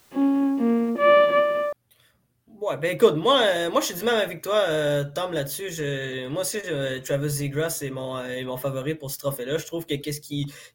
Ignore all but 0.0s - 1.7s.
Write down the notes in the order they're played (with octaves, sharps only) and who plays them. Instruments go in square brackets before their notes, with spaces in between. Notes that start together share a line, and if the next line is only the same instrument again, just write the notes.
[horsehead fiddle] C#4
A#3
D5
D5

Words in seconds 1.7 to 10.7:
Ouais, ben écoute, moi, moi je suis du même avec toi, Tom, là-dessus. Moi aussi, Travis Zegras est mon, favori pour ce trophée-là. Je trouve que qu'est-ce qui